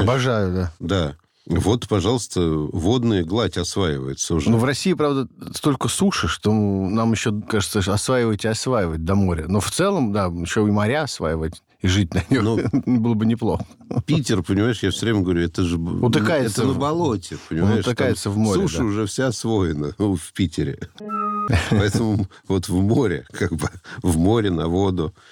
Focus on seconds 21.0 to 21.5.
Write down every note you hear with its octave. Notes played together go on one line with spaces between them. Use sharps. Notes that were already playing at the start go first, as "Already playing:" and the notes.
Already playing: G#3
E6
D#6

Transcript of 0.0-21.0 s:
Обожаю, да. Да. Вот, пожалуйста, водная гладь осваивается уже. Ну, в России, правда, столько суши, что нам еще, кажется, осваивать и осваивать до моря. Но в целом, да, еще и моря осваивать и жить на нем Но ну, было бы неплохо. Питер, понимаешь, я все время говорю, это же утыкается это на болоте, понимаешь? утыкается в море, Суша да. уже вся освоена ну, в Питере.